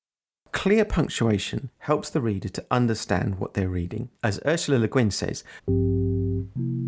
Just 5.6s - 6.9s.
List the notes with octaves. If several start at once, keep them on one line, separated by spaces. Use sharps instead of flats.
A1 G2 F3 C4 G4
C3 F3 A#3 E4